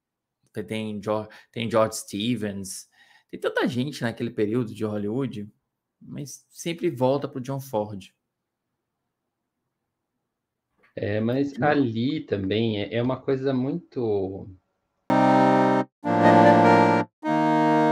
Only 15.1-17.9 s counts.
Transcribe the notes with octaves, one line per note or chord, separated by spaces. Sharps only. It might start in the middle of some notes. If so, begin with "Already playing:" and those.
Already playing: C3 G3 C4 D#4
A2 F3 A#3 D4
D#5
D5
A#4
D#3 A#3 D#4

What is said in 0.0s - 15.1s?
Tem George, tem George Stevens, tem tanta gente naquele período de Hollywood, mas sempre volta para o John Ford. É, mas ali também é, é uma coisa muito.